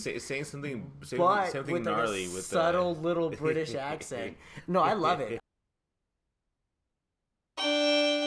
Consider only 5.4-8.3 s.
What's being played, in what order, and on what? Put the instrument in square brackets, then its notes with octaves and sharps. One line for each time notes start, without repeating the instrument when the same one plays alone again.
[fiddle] D4 G5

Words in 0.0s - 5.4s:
Say, saying something, saying But something with like a with subtle the, little British accent. No, I love it.